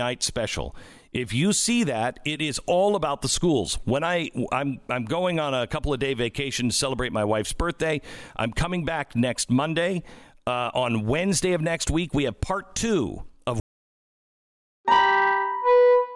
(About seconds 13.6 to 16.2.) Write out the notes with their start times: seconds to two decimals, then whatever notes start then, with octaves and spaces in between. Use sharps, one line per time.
14.88 G4 A#5 B5
15.64 B4